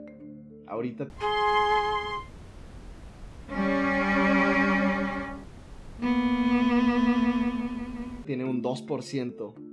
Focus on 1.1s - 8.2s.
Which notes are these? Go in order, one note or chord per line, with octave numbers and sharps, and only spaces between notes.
G#4 C6
G3 C#4
A#3 B3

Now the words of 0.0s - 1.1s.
ahorita